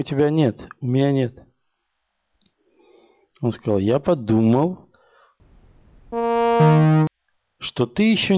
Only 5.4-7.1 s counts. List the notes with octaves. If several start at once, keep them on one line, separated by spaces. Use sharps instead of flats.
A#3
D#3